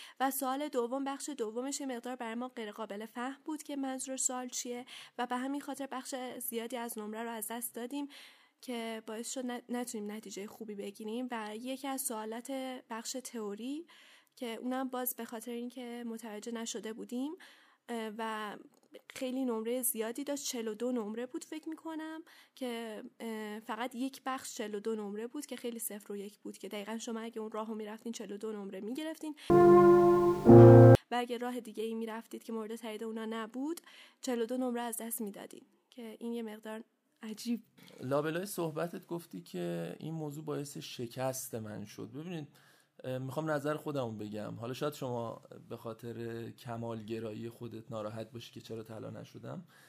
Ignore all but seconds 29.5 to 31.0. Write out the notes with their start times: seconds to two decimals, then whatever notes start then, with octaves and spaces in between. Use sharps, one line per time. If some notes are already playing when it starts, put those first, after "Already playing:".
Already playing: D3 G3 F4
30.45 A#2 A#3 C4 F4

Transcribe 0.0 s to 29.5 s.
و سوال دوم بخش دومش مقدار برای ما غیر قابل فهم بود که منظور سوال چیه. و به همین خاطر بخش زیادی از نمره رو از دست دادیم که باعث شد نتونیم نتیجه خوبی بگیریم. و یکی از سوالات بخش تئوری که اونم باز به خاطر اینکه متوجه نشده بودیم و خیلی نمره زیادی داشت. 42 نمره بود فکر می‌کنم که فقط یک بخش 42 نمره بود که خیلی صفر و یک بود که دقیقا شما اگه اون راه رو می‌رفتین 42 نمره می‌گرفتین